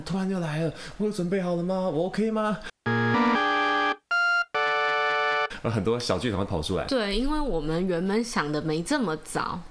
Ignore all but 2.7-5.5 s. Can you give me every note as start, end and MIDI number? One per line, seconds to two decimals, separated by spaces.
2.86 3.14 46
2.86 3.14 68
3.14 3.35 58
3.14 3.35 59
3.14 3.35 62
3.35 3.92 62
3.35 3.92 68
3.35 3.92 79
4.11 4.42 77
4.11 4.42 89
4.55 5.45 69
4.55 5.45 74
4.55 5.45 78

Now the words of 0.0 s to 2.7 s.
突然就来了，我有准备好了吗？我 OK 吗？